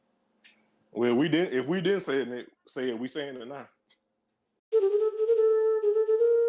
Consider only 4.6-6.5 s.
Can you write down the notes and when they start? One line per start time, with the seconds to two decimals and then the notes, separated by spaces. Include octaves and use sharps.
4.73 A4
4.81 G4
4.91 G#4
5.00 A4
5.18 A4
5.27 A#4
5.37 A4
5.82 G#4
5.94 A4
6.06 A4
6.19 A#4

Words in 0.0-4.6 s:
Well, we didn't. If we didn't say it, say it. We saying it now.